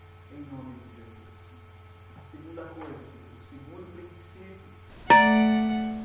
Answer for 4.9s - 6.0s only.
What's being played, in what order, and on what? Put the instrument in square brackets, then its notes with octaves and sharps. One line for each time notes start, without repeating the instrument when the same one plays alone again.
[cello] A3 F#5 [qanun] D5 [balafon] A#5